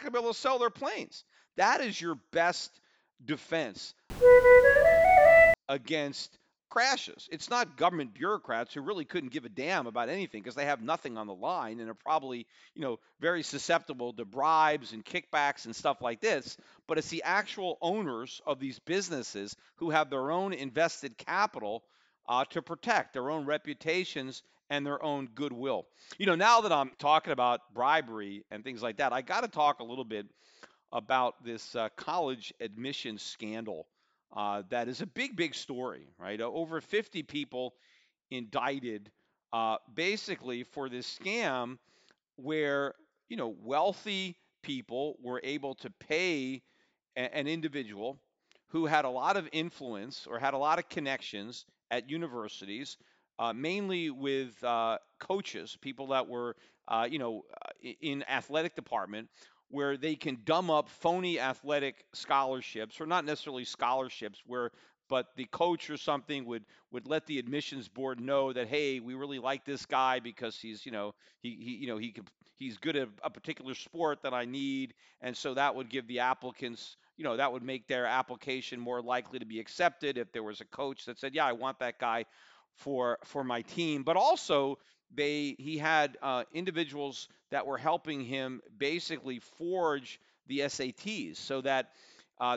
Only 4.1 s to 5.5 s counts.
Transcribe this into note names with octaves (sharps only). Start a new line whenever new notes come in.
B4
B4
C#5
D5
E5
F#5
D5
E5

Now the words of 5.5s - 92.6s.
against crashes. It's not government bureaucrats who really couldn't give a damn about anything because they have nothing on the line and are probably, you know, very susceptible to bribes and kickbacks and stuff like this. But it's the actual owners of these businesses who have their own invested capital uh, to protect their own reputations and their own goodwill. You know, now that I'm talking about bribery and things like that, I got to talk a little bit about this uh, college admission scandal uh, that is a big, big story, right? Uh, over 50 people indicted uh, basically for this scam where, you know, wealthy people were able to pay a- an individual who had a lot of influence or had a lot of connections at universities, uh, mainly with uh, coaches, people that were, uh, you know, in athletic department, where they can dumb up phony athletic scholarships, or not necessarily scholarships, where but the coach or something would would let the admissions board know that hey we really like this guy because he's you know he, he you know he could he's good at a particular sport that I need and so that would give the applicants you know that would make their application more likely to be accepted if there was a coach that said yeah I want that guy for for my team but also they he had uh, individuals that were helping him basically forge the SATs so that uh,